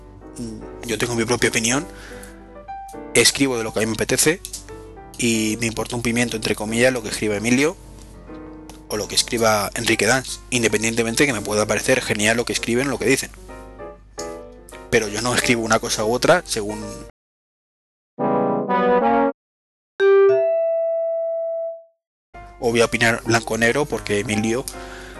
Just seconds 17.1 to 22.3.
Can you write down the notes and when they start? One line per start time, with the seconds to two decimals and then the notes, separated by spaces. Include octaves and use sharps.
18.19 C#3 E3 G3 G#3 B3
18.68 F#3 G3 B3
19.01 A#3 C#4
20.00 G4
20.29 E5